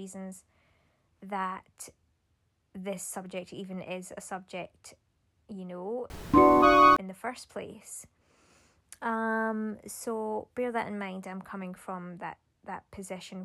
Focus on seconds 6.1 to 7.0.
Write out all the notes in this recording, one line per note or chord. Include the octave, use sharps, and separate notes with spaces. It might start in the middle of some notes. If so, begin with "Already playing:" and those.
B3 D4 E4 F#4 C6 C#7
D5 F5 C#6 D#6 F#6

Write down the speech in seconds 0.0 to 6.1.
reasons that this subject even is a subject, you know,